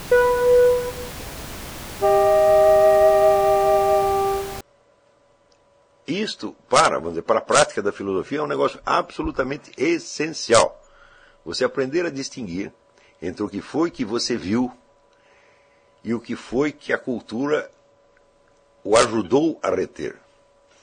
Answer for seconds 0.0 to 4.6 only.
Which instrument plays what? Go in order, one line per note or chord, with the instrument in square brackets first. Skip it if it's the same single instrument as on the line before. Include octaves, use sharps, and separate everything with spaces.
[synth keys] B4
[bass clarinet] G4 [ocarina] D#5